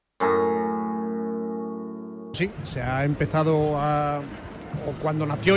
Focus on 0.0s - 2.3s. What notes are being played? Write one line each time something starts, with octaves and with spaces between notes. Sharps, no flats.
F#2 A2 G#5 A#5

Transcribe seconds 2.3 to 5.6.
sí. Se ha empezado a. o cuando nació